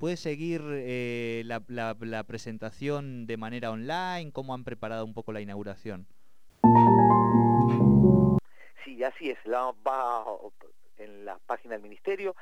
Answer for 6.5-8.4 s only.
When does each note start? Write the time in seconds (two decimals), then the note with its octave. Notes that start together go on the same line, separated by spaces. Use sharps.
6.64 A#2 A5
6.75 A#5
6.87 G3 A5
6.98 G#5
7.10 G3 C6
7.33 A#2
7.56 C3
7.80 C#2
8.03 F#3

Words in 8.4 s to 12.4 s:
Sí, así es, la, va en la página del ministerio,